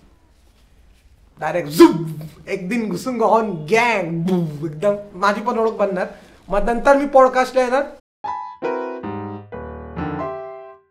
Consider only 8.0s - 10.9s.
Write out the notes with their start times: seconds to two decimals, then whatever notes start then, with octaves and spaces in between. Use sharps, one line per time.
8.24 G#5 A5 B5
8.62 C4 E4 F#4 A#4 B4
9.03 G#2 G3
9.52 D#1 B4
9.97 F2 D3 D#3
10.19 G4 E5 C6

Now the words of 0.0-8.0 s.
डायरेक्ट झुप एक दिन घुसून ऑन गँग एकदम माझी पण ओळख बनणार मग नंतर मी पॉडकास्ट येणार